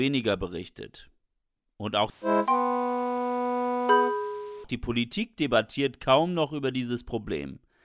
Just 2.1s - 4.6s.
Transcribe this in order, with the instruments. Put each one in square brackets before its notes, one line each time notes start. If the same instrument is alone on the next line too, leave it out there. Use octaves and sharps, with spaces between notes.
[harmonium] G#3 E4 C5
[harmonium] B3 [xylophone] G5 C6
[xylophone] G#4 B5 G6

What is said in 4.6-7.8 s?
die Politik debattiert kaum noch über dieses Problem,